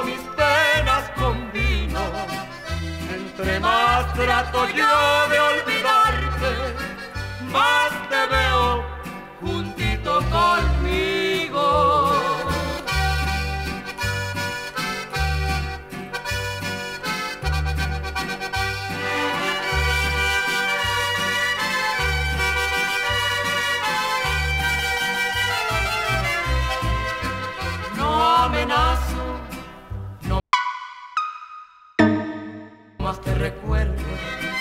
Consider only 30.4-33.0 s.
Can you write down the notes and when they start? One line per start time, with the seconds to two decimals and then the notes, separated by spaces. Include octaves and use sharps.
30.53 B5 C#6 F#6
31.17 D#6
31.99 G#2 A3 D#4 A6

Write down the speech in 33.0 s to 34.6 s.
más te recuerdo.